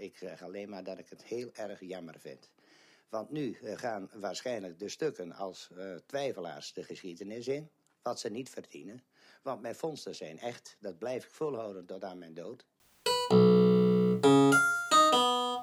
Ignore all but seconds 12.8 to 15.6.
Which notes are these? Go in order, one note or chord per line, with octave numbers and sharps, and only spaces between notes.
B4
B1
C#3
F5
D#4
B3